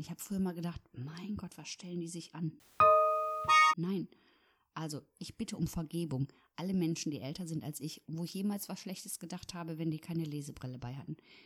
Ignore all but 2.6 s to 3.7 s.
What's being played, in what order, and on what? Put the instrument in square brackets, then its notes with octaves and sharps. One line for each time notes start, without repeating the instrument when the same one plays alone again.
[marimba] A4 D#5 C6 [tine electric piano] D#6
[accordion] A#5 C#6 D#6